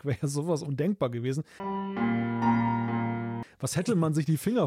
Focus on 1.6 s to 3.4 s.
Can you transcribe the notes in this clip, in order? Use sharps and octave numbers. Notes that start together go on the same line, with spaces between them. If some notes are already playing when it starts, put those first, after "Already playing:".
Already playing: G3
A#2
A#2 A#5
A#2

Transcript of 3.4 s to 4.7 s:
Was hätte man sich die Finger